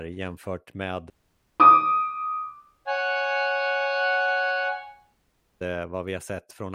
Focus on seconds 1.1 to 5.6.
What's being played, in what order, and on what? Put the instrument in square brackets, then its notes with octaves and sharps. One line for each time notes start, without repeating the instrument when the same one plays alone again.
[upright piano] D6 D#6
[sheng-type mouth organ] C#5 F#5 G#5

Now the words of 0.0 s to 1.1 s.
jämfört med